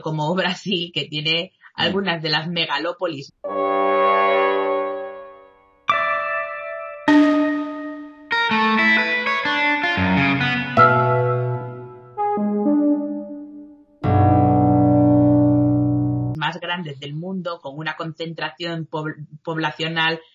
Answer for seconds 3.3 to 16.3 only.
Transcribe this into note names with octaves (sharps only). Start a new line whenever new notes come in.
G2 C#5
D5 E5 D6
D4 D#5
A#4
A3
E4
B4
C#5
D4
F4
F#2
C#3
B3
B2 E5 F5
G#4
G#3
D4
B1 G2 D4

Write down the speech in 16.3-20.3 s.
más grandes del mundo, con una concentración pobl- poblacional